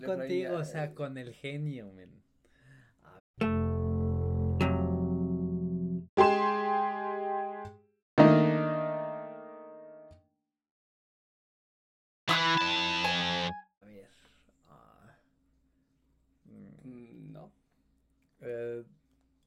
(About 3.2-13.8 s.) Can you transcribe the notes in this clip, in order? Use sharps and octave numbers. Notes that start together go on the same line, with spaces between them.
F1 A3
F2 C3 F#3
G#3 G4 G#4 C6 E7
D#3 A3 A#3 D4 D#4 D#5
E3 E4 D#6 F#6
F2 A5
G#5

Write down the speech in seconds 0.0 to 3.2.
contigo, o sea, eh. con el genio, men. A